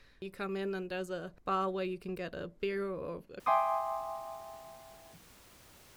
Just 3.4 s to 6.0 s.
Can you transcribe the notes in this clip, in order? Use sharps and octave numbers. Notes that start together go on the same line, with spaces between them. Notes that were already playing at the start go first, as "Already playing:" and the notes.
E5 G5 G#5 C6 D6 D#6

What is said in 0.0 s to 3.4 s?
You come in, and there's a bar where you can get a beer or a